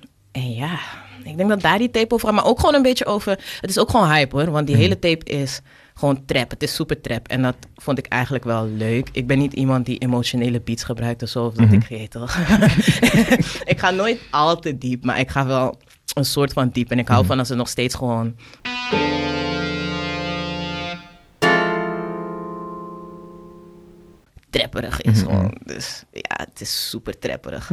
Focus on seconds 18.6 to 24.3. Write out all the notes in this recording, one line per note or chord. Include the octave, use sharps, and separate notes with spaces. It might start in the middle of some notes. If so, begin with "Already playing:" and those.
B3
E2 D3 F3 A4
E3 F3 G#3 C4 F4 A4